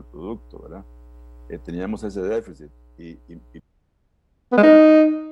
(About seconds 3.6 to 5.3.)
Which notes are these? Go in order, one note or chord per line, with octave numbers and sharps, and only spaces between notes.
B3
G#3
D#4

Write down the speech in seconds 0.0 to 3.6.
producto, ¿verdad? Eh, teníamos ese déficit y, y,